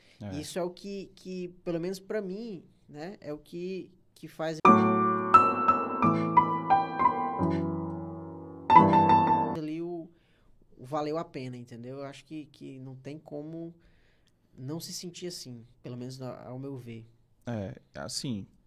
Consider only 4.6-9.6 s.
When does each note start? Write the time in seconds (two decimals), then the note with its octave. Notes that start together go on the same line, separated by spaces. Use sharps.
4.65 A2 F#3 D6
5.34 E6
5.68 E6
6.02 A2 E3 D6
6.37 B5
6.70 G5
6.99 C6
7.05 B5
7.39 F#2 E3
8.70 A5
8.75 E3 B5
8.79 G2
8.93 A5
9.09 A5
9.27 A5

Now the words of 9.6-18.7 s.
ali o, o valeu a pena, entendeu? Eu acho que, que não tem como não se sentir assim, pelo menos ao meu ver. É, assim,